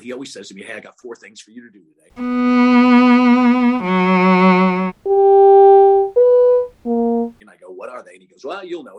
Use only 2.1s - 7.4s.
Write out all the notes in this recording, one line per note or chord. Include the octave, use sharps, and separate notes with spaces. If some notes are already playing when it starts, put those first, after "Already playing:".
B3
F#3
G4
B4
A#3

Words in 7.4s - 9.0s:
And I go, What are they? And he goes, Well, you'll know.